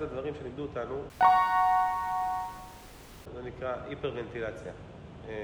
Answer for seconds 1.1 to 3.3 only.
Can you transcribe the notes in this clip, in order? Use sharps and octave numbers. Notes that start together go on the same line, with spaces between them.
F#5 A#5 C#6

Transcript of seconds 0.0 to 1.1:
הדברים שלימדו אותנו,